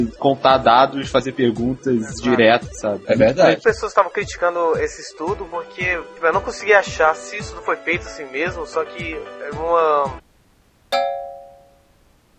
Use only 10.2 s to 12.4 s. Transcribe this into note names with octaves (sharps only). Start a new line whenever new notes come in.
C#5 F5 G5 E6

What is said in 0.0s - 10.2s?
contar dados, fazer perguntas diretas, sabe? É verdade. Muitas pessoas estavam criticando esse estudo porque eu não conseguia achar se isso não foi feito assim mesmo, só que uma